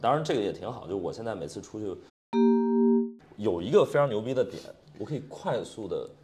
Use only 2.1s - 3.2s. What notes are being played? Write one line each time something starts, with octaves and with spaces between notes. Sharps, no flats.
A#3 G4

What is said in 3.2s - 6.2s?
有一个非常牛逼的点，我可以快速的